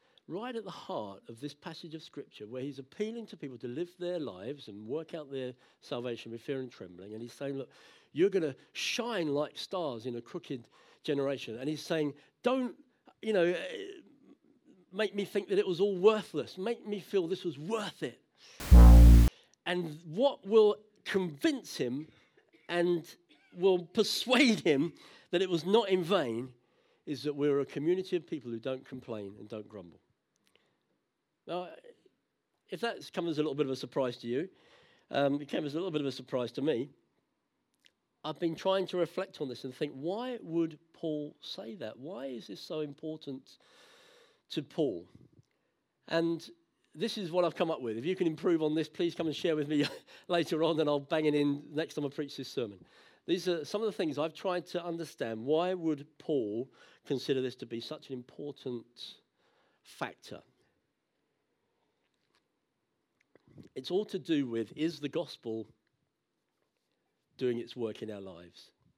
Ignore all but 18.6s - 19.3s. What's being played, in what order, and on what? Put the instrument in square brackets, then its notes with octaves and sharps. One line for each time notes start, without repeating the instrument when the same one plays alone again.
[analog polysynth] A#1